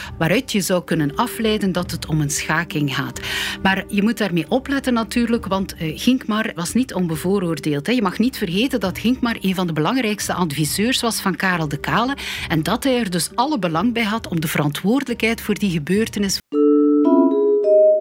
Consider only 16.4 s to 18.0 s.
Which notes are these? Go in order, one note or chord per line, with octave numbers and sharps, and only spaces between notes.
D4 A4 E6
C4 C#4 E4 F4 E5 B5
G#4
G4 D#5